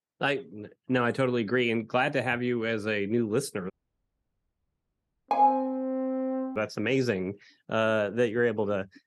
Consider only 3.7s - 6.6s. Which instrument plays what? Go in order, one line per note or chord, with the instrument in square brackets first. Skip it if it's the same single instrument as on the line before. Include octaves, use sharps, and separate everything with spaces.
[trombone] C4 [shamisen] G#5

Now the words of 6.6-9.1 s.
That's amazing uh, that you're able to